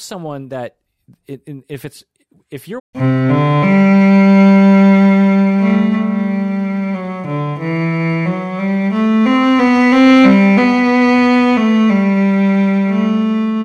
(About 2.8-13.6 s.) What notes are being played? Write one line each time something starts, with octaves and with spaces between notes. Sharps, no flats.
C3
D3
G3
A3
G3
F#3
D3
E3
F#3
G3
A3
C4
B3
C4
G3
B3
A3
G3
A3